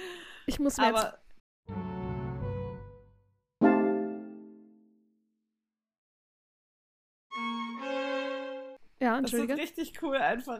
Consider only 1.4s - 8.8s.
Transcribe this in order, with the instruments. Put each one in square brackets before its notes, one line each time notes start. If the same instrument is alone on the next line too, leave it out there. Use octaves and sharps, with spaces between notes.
[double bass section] D2 C3 F#3 [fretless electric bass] G2 G3 [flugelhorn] A4
[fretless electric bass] C2 G2 A#2
[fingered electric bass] G1 [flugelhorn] B4
[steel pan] A3 C4 D#4 G4 F5 A5
[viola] A#3 C#6
C#4 C5